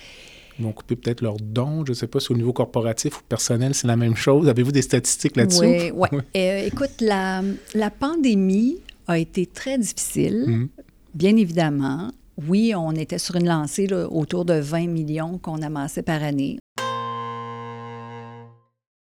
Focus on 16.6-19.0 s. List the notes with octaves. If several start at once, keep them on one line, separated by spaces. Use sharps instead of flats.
A#2 C5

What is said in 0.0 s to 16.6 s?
vont couper peut-être leurs dons. Je ne sais pas si au niveau corporatif ou personnel, c'est la même chose. Avez-vous des statistiques là-dessus? Oui, ouais. Euh, écoute, la, la, pandémie a été très difficile, mm. bien évidemment. Oui, on était sur une lancée autour de 20 millions qu'on amassait par année.